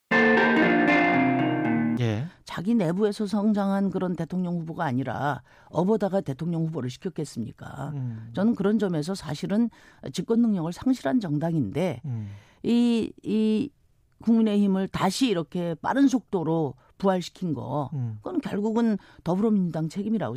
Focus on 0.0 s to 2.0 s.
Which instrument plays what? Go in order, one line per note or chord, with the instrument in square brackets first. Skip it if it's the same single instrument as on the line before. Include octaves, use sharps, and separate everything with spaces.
[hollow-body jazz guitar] A#3 A4 C5
A#3 G4 A#4
D#4
F3 D4 F4
F2 D4 F4
C3
D#3
A#2